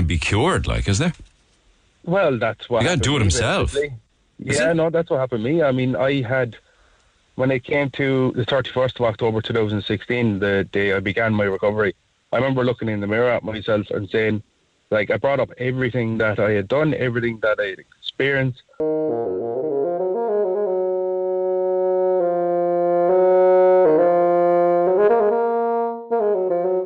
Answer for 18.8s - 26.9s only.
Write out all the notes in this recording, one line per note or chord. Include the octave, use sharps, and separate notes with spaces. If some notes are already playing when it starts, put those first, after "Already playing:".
Already playing: D#3
A#2
F#2
A#2
C3
D#3
C#3
F3
F#3
A#3
G#3
F#3
G#3
F#3
F3
F#3
D#3
F3
F#3
G#3
A#3
G#3
A#3
A#3
G#3
F#3
F3
F#3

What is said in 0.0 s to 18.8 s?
and be cured. Like, is there? Well, that's what He can't happened do it himself. basically. Yeah, it? no, that's what happened to me. I mean, I had when it came to the thirty first of October, two thousand sixteen, the day I began my recovery. I remember looking in the mirror at myself and saying, like, I brought up everything that I had done, everything that I had experienced.